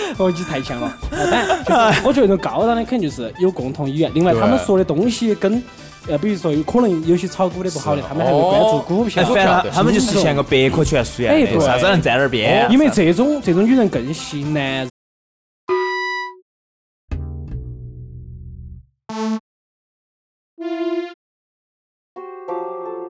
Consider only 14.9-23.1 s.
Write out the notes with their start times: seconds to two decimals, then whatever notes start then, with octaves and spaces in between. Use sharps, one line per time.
15.69 F#4 B5
17.11 D#2 C#3
17.48 D#1 B1
19.09 A3
20.60 E4 F4
22.16 F#4 G4 C5
22.48 F3 F#3 G4 D6
22.85 A4